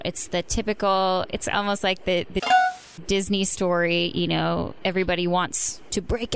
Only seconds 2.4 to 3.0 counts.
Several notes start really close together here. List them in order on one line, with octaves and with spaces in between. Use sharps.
F5 C6 F#5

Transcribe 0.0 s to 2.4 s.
It's the typical, it's almost like the, the